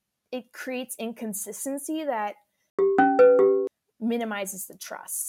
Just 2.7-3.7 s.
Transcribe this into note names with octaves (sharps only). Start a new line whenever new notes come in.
G4
C#4
B4
G4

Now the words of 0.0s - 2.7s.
it creates inconsistency that